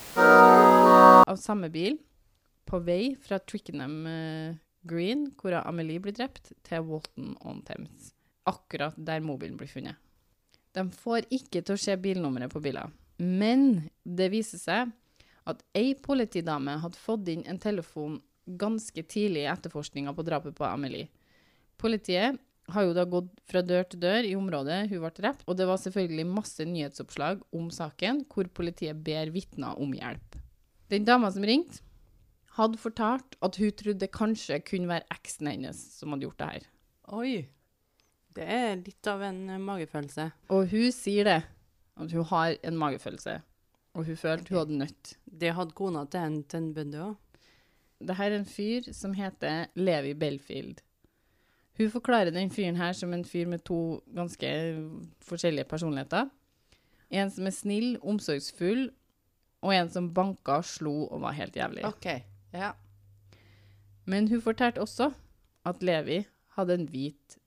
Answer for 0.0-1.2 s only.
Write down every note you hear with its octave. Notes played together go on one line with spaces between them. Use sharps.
F#3 B3 D#4 A#4
A4
G#4
F#4